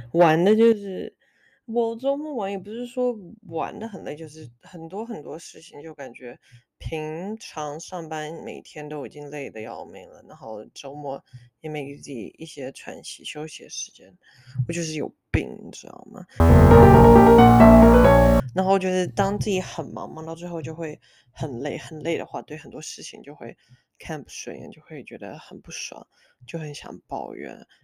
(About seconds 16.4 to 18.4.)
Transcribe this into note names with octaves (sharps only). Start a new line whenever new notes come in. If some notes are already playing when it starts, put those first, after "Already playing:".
Already playing: E2
F#1
A#2 A#4
G4
A#1 A#4
A#4
A#1 G4
A#4
A#2 F#5
F#5
A#1 E5
E5
A#2 A#4
B4
A#1 C#5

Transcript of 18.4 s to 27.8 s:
然后就是当自己很忙，忙到最后就会很累，很累的话，对很多事情就会看不顺眼，就会觉得很不爽，就很想抱怨。